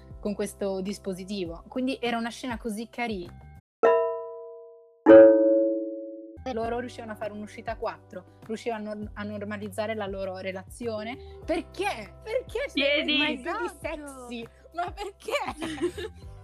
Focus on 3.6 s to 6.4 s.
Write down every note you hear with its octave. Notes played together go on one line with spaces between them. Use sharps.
A#4 E5 B5
D#4 E4 A4 C#5